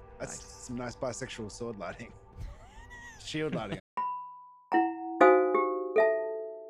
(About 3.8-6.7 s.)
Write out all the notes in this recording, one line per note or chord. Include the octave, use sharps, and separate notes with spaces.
B5
E4 F#5 A#5
D#4 F#4 C5 F5 G#5 D#6
G4
A4 E5 A5